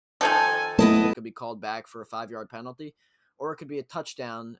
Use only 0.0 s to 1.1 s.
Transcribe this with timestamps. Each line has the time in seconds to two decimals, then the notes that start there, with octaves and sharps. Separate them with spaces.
0.21 D#3 F3 A4 G#5
0.79 A3 B3 E4 D#5 A5